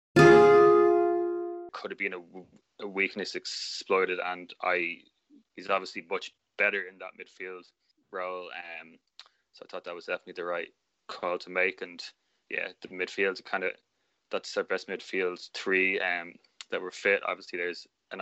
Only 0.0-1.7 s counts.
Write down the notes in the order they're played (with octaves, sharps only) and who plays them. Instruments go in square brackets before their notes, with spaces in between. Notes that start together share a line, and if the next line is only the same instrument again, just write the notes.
[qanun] F4 G#4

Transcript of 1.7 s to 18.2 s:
could have been a, a weakness exploited, and I he's obviously much better in that midfield role. Um, so I thought that was definitely the right call to make, and yeah, the midfield kind of that's our best midfield three um, that were fit. Obviously, there's an